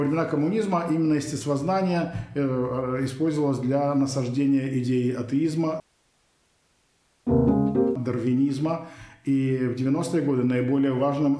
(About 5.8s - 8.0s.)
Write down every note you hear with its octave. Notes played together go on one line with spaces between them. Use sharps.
D#2 C3 A#3 B3
C#3 G#3
A#3 C4 G4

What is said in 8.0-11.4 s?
дарвинизма. И в 90-е годы наиболее важным